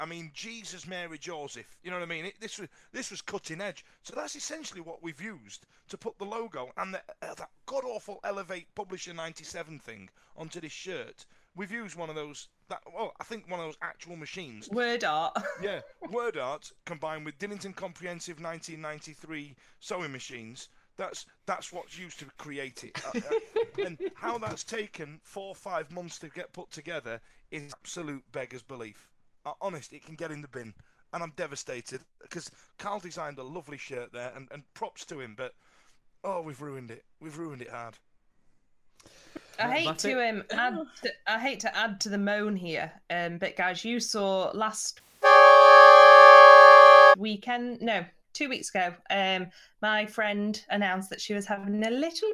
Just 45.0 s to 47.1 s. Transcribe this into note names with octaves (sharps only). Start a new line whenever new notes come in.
G#4 C#5 D5 G5